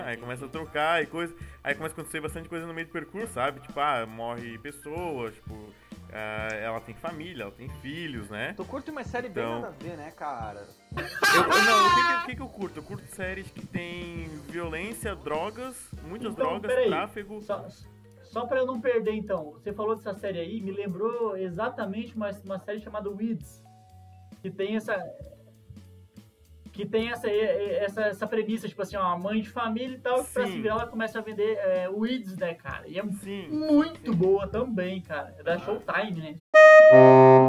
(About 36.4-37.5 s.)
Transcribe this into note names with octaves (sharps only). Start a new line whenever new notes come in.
D#5
C3